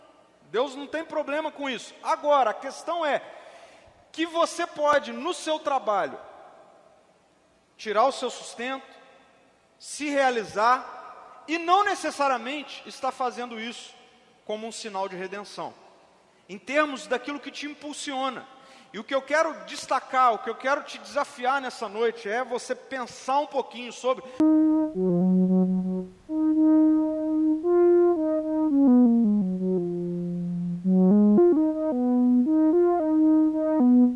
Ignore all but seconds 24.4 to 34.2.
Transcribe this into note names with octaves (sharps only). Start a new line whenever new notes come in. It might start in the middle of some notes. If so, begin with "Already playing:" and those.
Already playing: D#4
F#3
F3
F#3
F#3
F#3
F#3
D#4
D#4
F4
D#4
D#4
C#4
B3
A#3
G#3
F#3
F#3
F3
F#3
G#3
F4
C#4
D#4
D#4
B3
D#4
F4
D#4
D#4
B3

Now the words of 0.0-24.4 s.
Deus não tem problema com isso. Agora, a questão é que você pode, no seu trabalho, tirar o seu sustento, se realizar, e não necessariamente está fazendo isso como um sinal de redenção em termos daquilo que te impulsiona. E o que eu quero destacar, o que eu quero te desafiar nessa noite é você pensar um pouquinho sobre